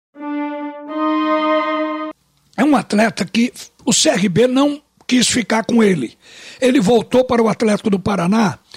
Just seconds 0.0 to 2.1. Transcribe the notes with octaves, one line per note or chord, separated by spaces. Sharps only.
D4
D#4 D#5 C6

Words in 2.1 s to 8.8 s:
é um atleta que o CRB não quis ficar com ele. Ele voltou para o Atlético do Paraná